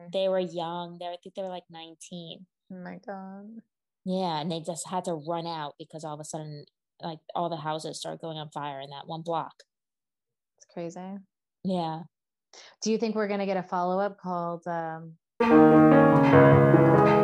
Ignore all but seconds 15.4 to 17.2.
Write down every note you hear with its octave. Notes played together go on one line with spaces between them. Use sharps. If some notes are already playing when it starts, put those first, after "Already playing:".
Already playing: A#3
D#3
D#3
C#4
C#3
C#2
C#2
E3
G#3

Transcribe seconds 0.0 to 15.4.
they were young. They were, i think they were like 19 Oh my God. yeah and they just had to run out because all of a sudden like all the houses started going on fire in that one block. It's crazy. yeah Do you think we're going to get a follow up called um,